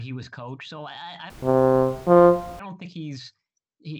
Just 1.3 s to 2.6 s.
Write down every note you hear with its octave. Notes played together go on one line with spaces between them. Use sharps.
C3
F3